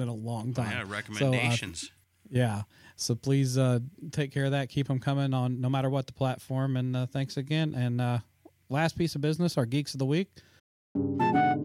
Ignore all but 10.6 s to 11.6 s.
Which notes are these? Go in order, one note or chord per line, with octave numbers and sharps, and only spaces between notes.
G2 C#3
B2 F3 G#3 A5
G#2 B2 D3 F#5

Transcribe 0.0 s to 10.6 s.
in a long time. Yeah, So, uh, recommendations. yeah, so please uh, take care of that. Keep them coming on no matter what the platform. And uh, thanks again. And uh, last piece of business, our geeks of the week,